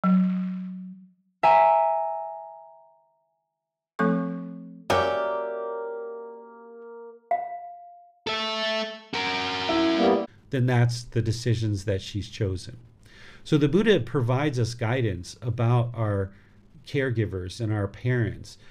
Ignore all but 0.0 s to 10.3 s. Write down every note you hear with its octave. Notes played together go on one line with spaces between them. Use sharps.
F#3
E5 G#5 A#5
F3 A3 C4 A4 C#6
F#3 A#3 C#4 G4 D5 E5
F5
A4 E5
F#4 A#4
E4
G3 A#3 B3